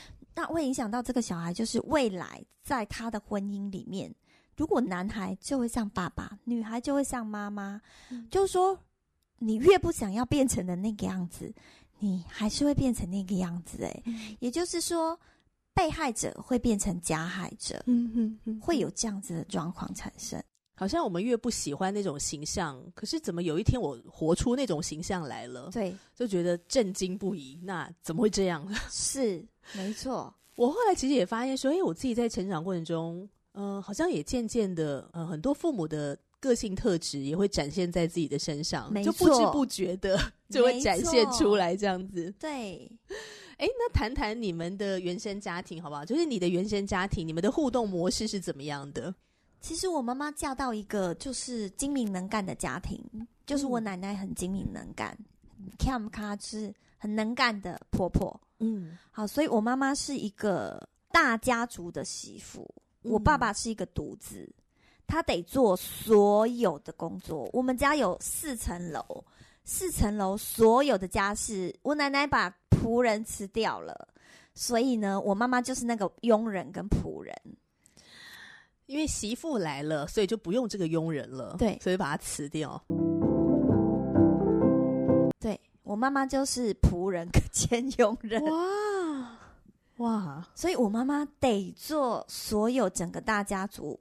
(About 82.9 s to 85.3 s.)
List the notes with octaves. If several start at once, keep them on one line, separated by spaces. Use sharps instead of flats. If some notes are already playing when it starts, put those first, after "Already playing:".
Already playing: G2 E3
E4
D2 C3 E3 C4
E4
C4
D4
C4
C2 C3 E3 A3
C4
C2 C3 E3 D4
E4
G4
A4
C2 C3 E3 C5
C3 E3 C5